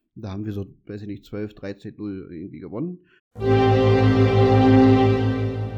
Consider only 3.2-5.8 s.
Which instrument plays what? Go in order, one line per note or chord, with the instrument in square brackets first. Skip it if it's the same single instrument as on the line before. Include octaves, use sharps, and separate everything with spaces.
[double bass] A1 G#2 [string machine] C4 G4